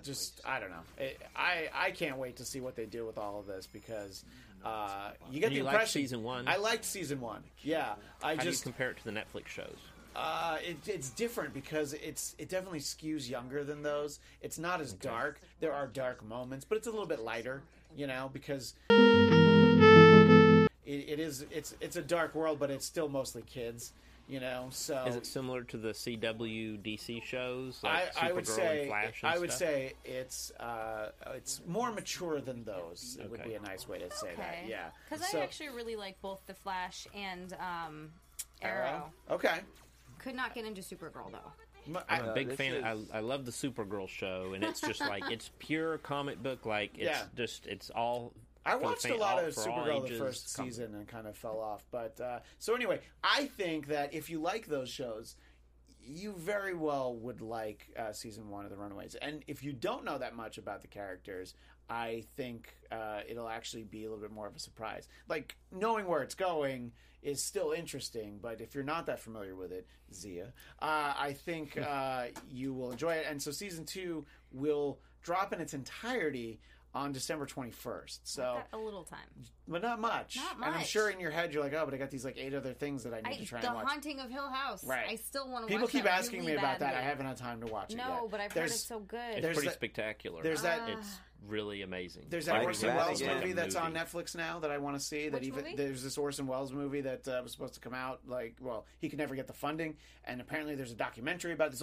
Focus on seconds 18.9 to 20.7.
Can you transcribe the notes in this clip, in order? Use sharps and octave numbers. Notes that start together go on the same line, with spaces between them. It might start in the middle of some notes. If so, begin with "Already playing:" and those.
Already playing: G#3 A#4
B3
G2
E3 A#4
G#3
B3
G2 A4
E3
G#3
B3 A4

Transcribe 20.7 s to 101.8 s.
it, it is it's it's a dark world, but it's still mostly kids, you know. So Is it similar to the CW DC shows? I, Like I would say Flash and I would stuff? say it's uh, it's more mature than those. It would be a nice way to say that. Yeah, Because So- I actually really like both The Flash and um, Arrow. Okay. Could not get into Supergirl though. I'm a big this fan. is- I, I love the Supergirl show, and it's just like it's pure comic book. Like it's Yeah. just it's all. I watched a lot of Supergirl the first season and kind of fell off. But uh, so anyway, I think that if you like those shows, you very well would like uh, season one of the Runaways. And if you don't know that much about the characters, I think uh, it'll actually be a little bit more of a surprise. Like knowing where it's going is still interesting, but if you're not that familiar with it, Zia, uh, I think uh, you will enjoy it. And so season two will drop in its entirety on December 21st. So a little time. but not much. Not And I'm sure in your head you're like, oh, but I got these like eight other things that I need I, to try the and watch. Haunting of Hill House. Right. I still want to People watch keep that asking really me about that. I haven't had time to watch it No, yet. but I've heard it's so good. It's There's pretty that- spectacular. there's that- It's really amazing. There's that Mike Orson Flanagan. Welles movie Like a that's on. Netflix now that I want to see. That even movie? there's this Orson Welles movie that uh, was supposed to come out. Like, well, he could never get the funding, and apparently there's a documentary about this.